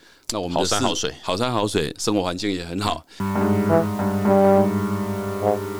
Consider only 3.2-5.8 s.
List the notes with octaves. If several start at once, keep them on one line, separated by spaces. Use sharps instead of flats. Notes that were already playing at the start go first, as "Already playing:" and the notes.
Already playing: G2
G2
G#2
E3
G2
G2 G3
G2
G#2
G#2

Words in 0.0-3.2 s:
那我们好山好水，好山好水，生活环境也很好。